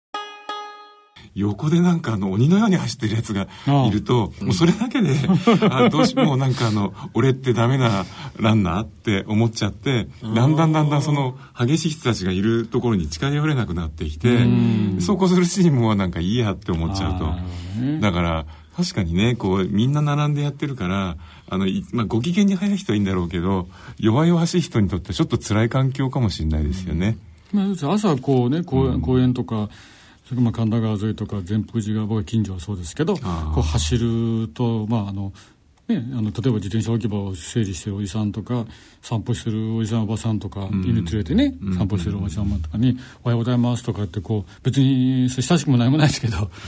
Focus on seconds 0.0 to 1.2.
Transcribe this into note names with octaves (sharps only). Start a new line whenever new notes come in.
G#4
G#4